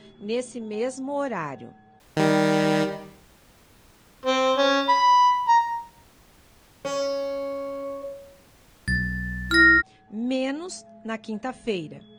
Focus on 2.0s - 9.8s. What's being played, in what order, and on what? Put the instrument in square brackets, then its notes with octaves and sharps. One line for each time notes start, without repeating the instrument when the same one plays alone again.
[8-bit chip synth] D#3 G3
[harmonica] C4
C#4
B5
A#5
[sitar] C#4
[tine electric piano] B1 [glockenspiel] A6
[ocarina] E4 [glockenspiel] F6 A#6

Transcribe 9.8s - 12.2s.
menos na quinta-feira.